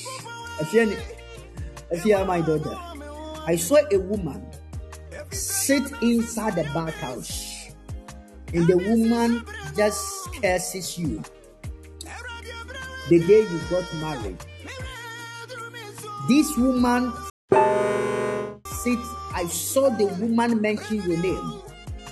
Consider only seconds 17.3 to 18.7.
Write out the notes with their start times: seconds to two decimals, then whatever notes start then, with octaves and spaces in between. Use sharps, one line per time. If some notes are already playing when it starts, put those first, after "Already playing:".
17.52 D2 B2 G#3 G4 D#5 A5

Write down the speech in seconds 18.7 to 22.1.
sits. I saw the woman mention your name,